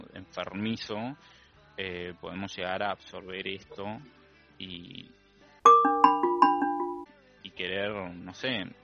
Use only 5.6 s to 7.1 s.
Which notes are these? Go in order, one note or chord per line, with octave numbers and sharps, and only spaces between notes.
A#4 D6
D4
D4 B5
F4
D4 B5
D4
F4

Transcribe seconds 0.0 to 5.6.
enfermizo eh, podemos llegar a absorber esto y,